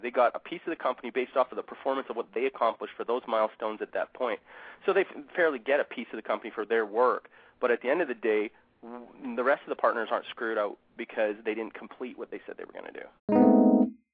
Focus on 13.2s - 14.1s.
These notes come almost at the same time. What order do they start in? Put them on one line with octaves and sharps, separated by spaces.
G#3 D#4 B3 C4 A3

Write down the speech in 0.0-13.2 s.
They got a piece of the company based off of the performance of what they accomplished for those milestones at that point. So they fairly get a piece of the company for their work. But at the end of the day, the rest of the partners aren't screwed out because they didn't complete what they said they were going to do.